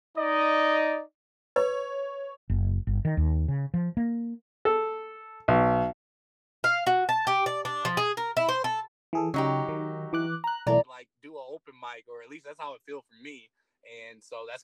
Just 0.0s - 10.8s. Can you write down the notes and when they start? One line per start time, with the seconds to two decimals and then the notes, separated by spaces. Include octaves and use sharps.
0.17 D#4 D5 D#5
1.56 B4 C#5
2.50 F#1
2.87 G1
3.05 D#3
3.17 D#2
3.48 C#3
3.74 F3
3.97 A#3
4.65 A4
5.48 B1
6.64 F5
6.87 F#4
7.09 A5
7.27 G4
7.46 D5
7.65 D4
7.85 F3
7.97 G#4
8.17 A#4
8.37 E4
8.49 C5
8.64 A4
9.13 E3 G#4 A4
9.34 C#3 F#3 D#4 G4
9.69 D#3
10.13 E3 D6 F#6
10.44 A#5 F#6
10.67 B1 E3 A3 D5 A#5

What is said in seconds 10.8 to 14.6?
like do an open mic or at least that's how it feels for me. And so that's